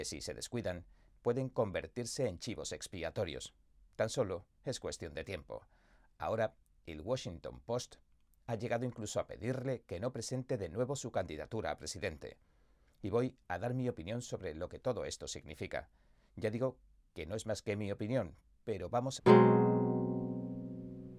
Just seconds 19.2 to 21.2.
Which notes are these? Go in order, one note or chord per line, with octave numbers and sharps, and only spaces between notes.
B2 F#3 G#3 C4